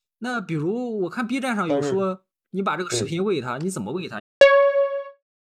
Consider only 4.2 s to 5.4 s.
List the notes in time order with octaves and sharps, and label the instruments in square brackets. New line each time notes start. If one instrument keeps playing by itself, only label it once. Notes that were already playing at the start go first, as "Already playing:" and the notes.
[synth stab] C#5